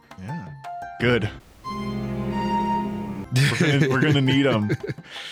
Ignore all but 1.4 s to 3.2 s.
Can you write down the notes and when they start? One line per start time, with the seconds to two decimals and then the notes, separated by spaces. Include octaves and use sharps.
1.65 C2 C3 F3 G#3 C6
2.30 A#5
2.94 G2